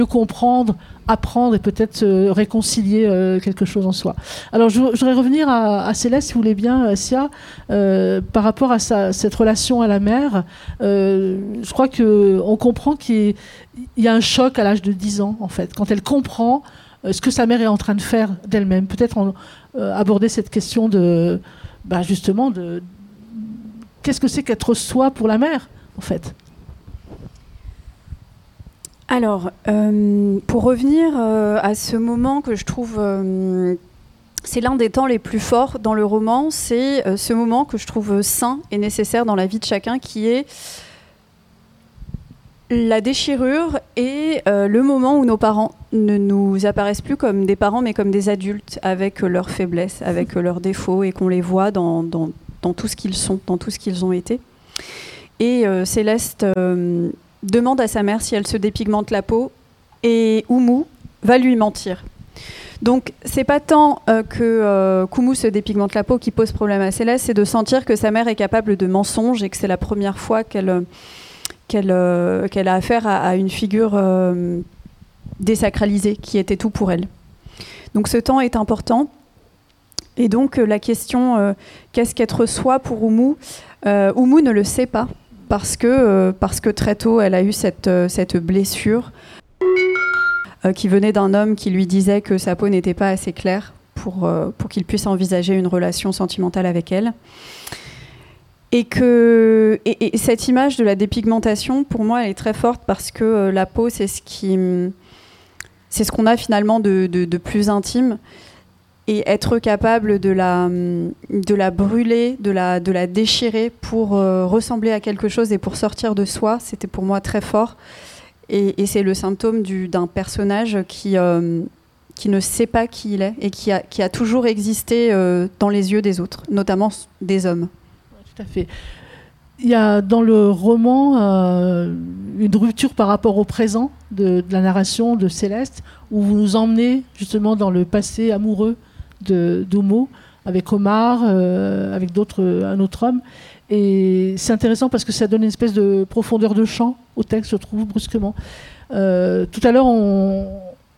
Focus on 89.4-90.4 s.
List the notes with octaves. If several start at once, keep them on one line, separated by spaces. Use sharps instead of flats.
F#4
C#7
F6
F6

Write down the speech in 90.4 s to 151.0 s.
qui venait d'un homme qui lui disait que sa peau n'était pas assez claire pour, pour qu'il puisse envisager une relation sentimentale avec elle. Et que et, cette image de la dépigmentation, pour moi, elle est très forte parce que euh, la peau, c'est ce qui, ce qu'on a finalement de, de, plus intime. Et être capable de la, de la brûler, de la, de la déchirer pour euh, ressembler à quelque chose et pour sortir de soi, c'était pour moi très fort. Et, c'est le symptôme d'un personnage qui, euh, qui ne sait pas qui il est et qui a, qui a toujours existé dans les yeux des autres, notamment des hommes fait. Il y a dans le roman euh, une rupture par rapport au présent de, la narration de Céleste, où vous nous emmenez justement dans le passé amoureux de d'Omo, avec Omar, euh, avec d'autres, un autre homme. Et c'est intéressant parce que ça donne une espèce de profondeur de champ au texte, je trouve, brusquement. Euh, tout à l'heure, on,